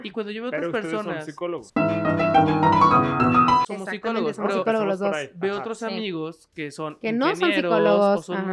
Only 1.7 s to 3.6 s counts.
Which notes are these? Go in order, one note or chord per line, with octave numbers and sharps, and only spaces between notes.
G#2 E3 E5
G2 E3 D#5
E5
G2 D#3 G5
G#5
G2 E3 A#5
B5
C#6
E2 C#3 E3 D#6
B2 E6
E2
D#6
B5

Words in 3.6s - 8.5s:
somos psicólogos, somos pero psicólogos los dos. veo Ajá. otros Sí. amigos que son Que no son ingenieros psicólogos, o son ajá.